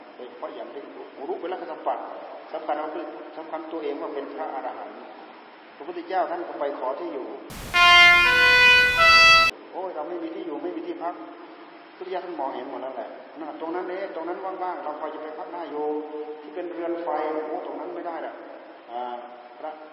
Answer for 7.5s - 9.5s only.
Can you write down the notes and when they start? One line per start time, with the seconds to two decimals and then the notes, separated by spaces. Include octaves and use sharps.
7.74 F4
8.26 B4
8.98 E5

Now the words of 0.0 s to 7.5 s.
โดยเฉพาะอย่างที่รู้เป็นลักษณะปัดสำคัญเราคือสำคัญตัวเองว่าเป็นพระอรหันต์พระพุทธเจ้าท่านก็ไปขอที่อยู่